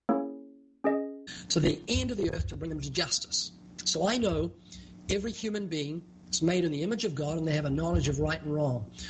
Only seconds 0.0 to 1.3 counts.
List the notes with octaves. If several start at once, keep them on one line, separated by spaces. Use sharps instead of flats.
A#3 C#4 E4 G#4 C#5
C#4 G#4 D#5